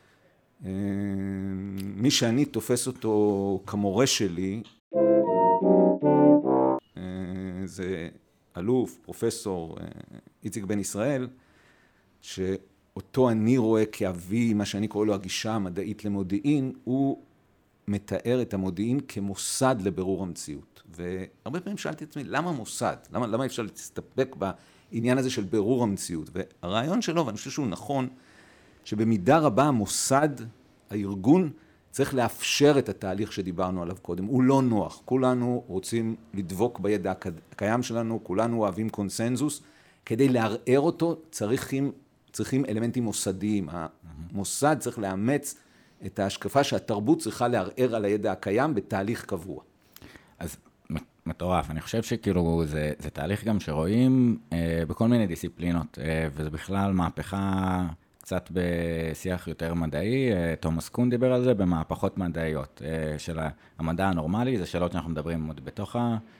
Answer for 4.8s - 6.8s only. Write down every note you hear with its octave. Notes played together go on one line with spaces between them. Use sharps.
C#2 E4 C5
A#1 F#2 A#4 E5 A#5
F#3 G3 B3 C#4 D#4 G4
D3 F#3 C4 D4
C2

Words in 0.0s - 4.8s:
אה, מי שאני תופס אותו כמורה שלי,